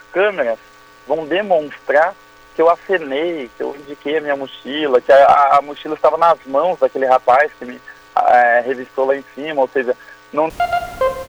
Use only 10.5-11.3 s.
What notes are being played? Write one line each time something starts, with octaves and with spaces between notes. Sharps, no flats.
F5
F5
C5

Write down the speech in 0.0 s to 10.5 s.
câmeras vão demonstrar que eu acenei, que eu indiquei a minha mochila, que a, a mochila estava nas mãos daquele rapaz que me é, revistou lá em cima, ou seja, não